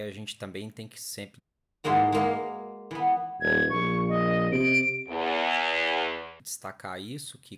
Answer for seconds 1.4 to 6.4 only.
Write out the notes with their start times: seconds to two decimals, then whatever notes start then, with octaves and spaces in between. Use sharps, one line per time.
1.84 G#2 E3 G#3 A#3 F#4
2.12 G#3 A#3
2.91 E3 B3
3.41 D#1 G#6
3.70 A#1 C#6
4.09 D#5
4.52 C3 D7
5.08 E2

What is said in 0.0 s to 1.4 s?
a gente também tem que sempre